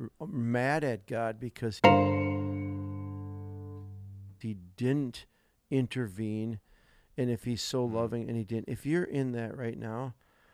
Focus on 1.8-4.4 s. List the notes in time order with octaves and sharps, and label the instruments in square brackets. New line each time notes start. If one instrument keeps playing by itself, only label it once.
[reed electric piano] G2 [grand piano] D3 C#7 [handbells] A#4 F5 A#5 [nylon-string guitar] C5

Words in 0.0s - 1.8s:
mad at God because